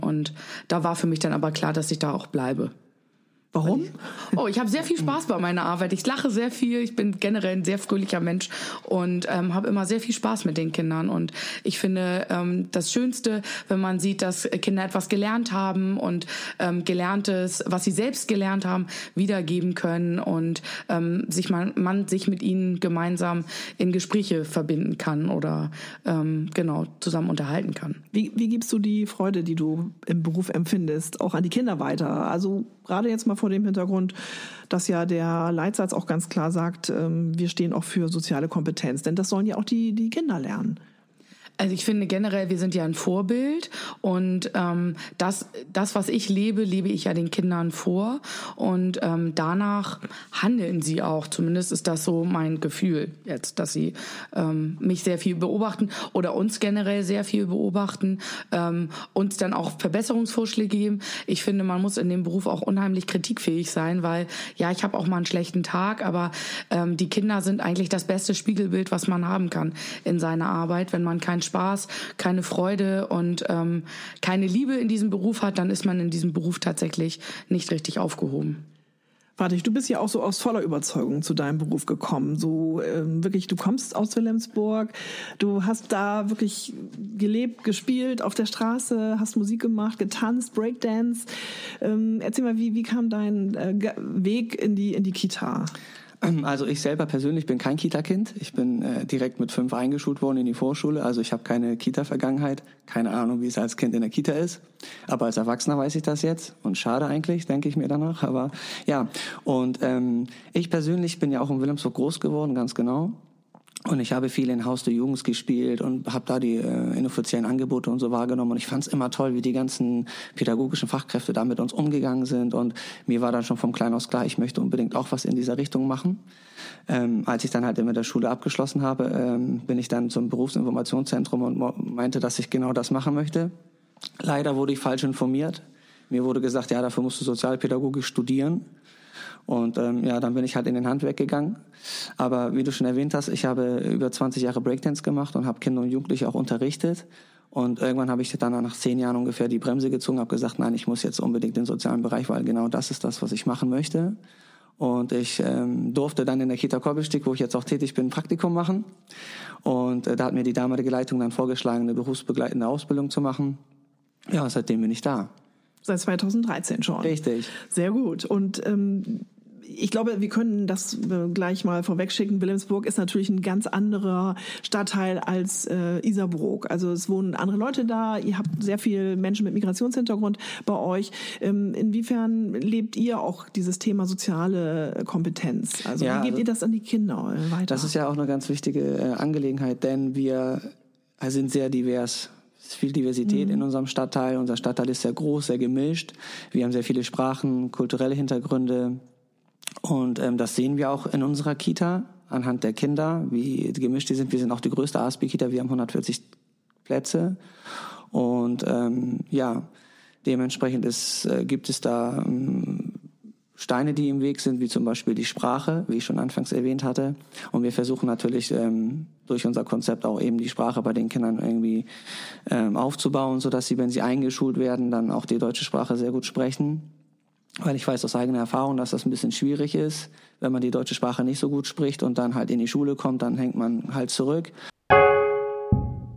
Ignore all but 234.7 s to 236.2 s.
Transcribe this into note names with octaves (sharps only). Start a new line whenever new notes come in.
G#4 C#5 F#5 G#5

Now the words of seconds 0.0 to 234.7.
Und da war für mich dann aber klar, dass ich da auch bleibe. Warum? Oh, ich habe sehr viel Spaß bei meiner Arbeit. Ich lache sehr viel. Ich bin generell ein sehr fröhlicher Mensch und ähm, habe immer sehr viel Spaß mit den Kindern. Und ich finde ähm, das Schönste, wenn man sieht, dass Kinder etwas gelernt haben und ähm, gelerntes, was sie selbst gelernt haben, wiedergeben können und ähm, sich man, man sich mit ihnen gemeinsam in Gespräche verbinden kann oder ähm, genau zusammen unterhalten kann. Wie, wie gibst du die Freude, die du im Beruf empfindest, auch an die Kinder weiter? Also gerade jetzt mal vor dem Hintergrund, dass ja der Leitsatz auch ganz klar sagt, ähm, wir stehen auch für soziale Kompetenz, denn das sollen ja auch die, die Kinder lernen. Also ich finde generell, wir sind ja ein Vorbild und ähm, das, das, was ich lebe, lebe ich ja den Kindern vor und ähm, danach handeln sie auch. Zumindest ist das so mein Gefühl jetzt, dass sie ähm, mich sehr viel beobachten oder uns generell sehr viel beobachten, ähm, uns dann auch Verbesserungsvorschläge geben. Ich finde, man muss in dem Beruf auch unheimlich kritikfähig sein, weil ja, ich habe auch mal einen schlechten Tag, aber ähm, die Kinder sind eigentlich das beste Spiegelbild, was man haben kann in seiner Arbeit, wenn man keinen Spaß, keine Freude und ähm, keine Liebe in diesem Beruf hat, dann ist man in diesem Beruf tatsächlich nicht richtig aufgehoben. Warte, du bist ja auch so aus voller Überzeugung zu deinem Beruf gekommen. So ähm, wirklich, du kommst aus Wilhelmsburg, du hast da wirklich gelebt, gespielt auf der Straße, hast Musik gemacht, getanzt, Breakdance. Ähm, erzähl mal, wie, wie kam dein äh, Weg in die in die Kita? Also ich selber persönlich bin kein Kita-Kind. Ich bin äh, direkt mit fünf eingeschult worden in die Vorschule. Also ich habe keine Kita-Vergangenheit. Keine Ahnung, wie es als Kind in der Kita ist. Aber als Erwachsener weiß ich das jetzt. Und schade eigentlich, denke ich mir danach. Aber ja, und ähm, ich persönlich bin ja auch in Wilhelmsburg groß geworden, ganz genau. Und ich habe viel in Haus der Jugends gespielt und habe da die äh, inoffiziellen Angebote und so wahrgenommen. Und ich fand es immer toll, wie die ganzen pädagogischen Fachkräfte da mit uns umgegangen sind. Und mir war dann schon vom Klein aus klar, ich möchte unbedingt auch was in dieser Richtung machen. Ähm, als ich dann halt mit der Schule abgeschlossen habe, ähm, bin ich dann zum Berufsinformationszentrum und meinte, dass ich genau das machen möchte. Leider wurde ich falsch informiert. Mir wurde gesagt, ja, dafür musst du Sozialpädagogik studieren. Und ähm, ja, dann bin ich halt in den Handwerk gegangen. Aber wie du schon erwähnt hast, ich habe über 20 Jahre Breakdance gemacht und habe Kinder und Jugendliche auch unterrichtet. Und irgendwann habe ich dann nach zehn Jahren ungefähr die Bremse gezogen, habe gesagt, nein, ich muss jetzt unbedingt den sozialen Bereich, weil genau das ist das, was ich machen möchte. Und ich ähm, durfte dann in der Kita Korbelstieg, wo ich jetzt auch tätig bin, ein Praktikum machen. Und äh, da hat mir die damalige Leitung dann vorgeschlagen, eine berufsbegleitende Ausbildung zu machen. Ja, seitdem bin ich da. Seit 2013 schon. Richtig. Sehr gut. Und ähm, ich glaube, wir können das äh, gleich mal vorwegschicken. Wilhelmsburg ist natürlich ein ganz anderer Stadtteil als äh, Isarbrook. Also es wohnen andere Leute da. Ihr habt sehr viel Menschen mit Migrationshintergrund bei euch. Ähm, inwiefern lebt ihr auch dieses Thema soziale Kompetenz? Also ja, wie gebt ihr das an die Kinder weiter? Das ist ja auch eine ganz wichtige äh, Angelegenheit, denn wir sind sehr divers. Es ist viel Diversität mhm. in unserem Stadtteil. Unser Stadtteil ist sehr groß, sehr gemischt. Wir haben sehr viele Sprachen, kulturelle Hintergründe, und ähm, das sehen wir auch in unserer Kita anhand der Kinder, wie gemischt die sind. Wir sind auch die größte ASB-Kita, wir haben 140 Plätze. Und ähm, ja, dementsprechend ist, äh, gibt es da ähm, Steine, die im Weg sind, wie zum Beispiel die Sprache, wie ich schon anfangs erwähnt hatte. Und wir versuchen natürlich ähm, durch unser Konzept auch eben die Sprache bei den Kindern irgendwie ähm, aufzubauen, so dass sie, wenn sie eingeschult werden, dann auch die deutsche Sprache sehr gut sprechen weil ich weiß aus eigener Erfahrung, dass das ein bisschen schwierig ist, wenn man die deutsche Sprache nicht so gut spricht und dann halt in die Schule kommt, dann hängt man halt zurück.